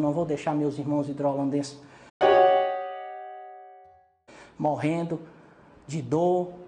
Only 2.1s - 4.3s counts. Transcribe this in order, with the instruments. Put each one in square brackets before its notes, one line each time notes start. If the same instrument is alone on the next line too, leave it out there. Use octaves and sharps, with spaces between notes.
[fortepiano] G4 C#5 D#5 F#5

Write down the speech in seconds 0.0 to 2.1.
não vou deixar meus irmãos hidrolandenses